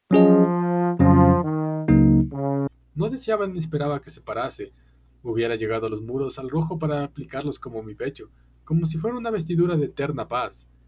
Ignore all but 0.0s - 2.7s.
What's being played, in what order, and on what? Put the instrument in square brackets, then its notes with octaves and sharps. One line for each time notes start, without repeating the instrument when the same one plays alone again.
[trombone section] F3 [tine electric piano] F#3 C#4 G#4 D#5
[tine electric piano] F2 C#3 F#3 C#4 [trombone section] F3
[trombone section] D#3
[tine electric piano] C#2 C#3 F#3 A#3 D#4
[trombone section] C#3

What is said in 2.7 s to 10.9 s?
No deseaba ni esperaba que se parase. Hubiera llegado a los muros al rojo para aplicarlos como mi pecho, como si fuera una vestidura de eterna paz.